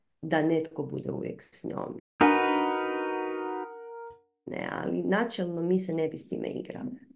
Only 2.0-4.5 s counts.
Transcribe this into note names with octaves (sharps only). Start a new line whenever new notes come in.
D4 D#4 F#4 A#4 B4 F#5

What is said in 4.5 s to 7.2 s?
Ne? Ali načelno mi se ne bi s time igrali.